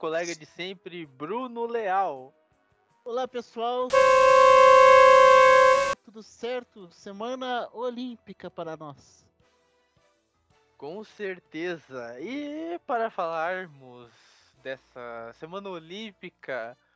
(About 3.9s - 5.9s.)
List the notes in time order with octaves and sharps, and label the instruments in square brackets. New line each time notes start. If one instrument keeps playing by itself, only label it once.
[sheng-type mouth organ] C5 C#5